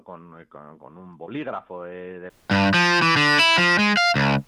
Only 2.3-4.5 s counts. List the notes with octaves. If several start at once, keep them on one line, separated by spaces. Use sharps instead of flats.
G2
F3
E3
D3
E4
F3
G#3
F5
C#2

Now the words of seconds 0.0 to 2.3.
Con, un bolígrafo, eh, de